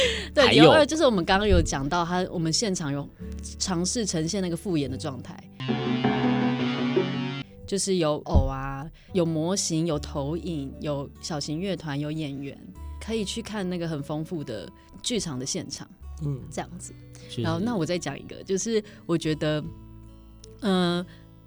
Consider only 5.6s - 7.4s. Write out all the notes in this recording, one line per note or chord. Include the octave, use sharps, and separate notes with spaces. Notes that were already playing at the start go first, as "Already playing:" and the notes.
Already playing: C3
D2
B2
C#2
B3
B3
B1 C#3
B1
F#3
B2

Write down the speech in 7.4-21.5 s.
就是有偶啊，有模型，有投影，有小型乐团，有演员，可以去看那个很丰富的剧场的现场，嗯，这样子。然后，那我再讲一个，就是我觉得，嗯、呃，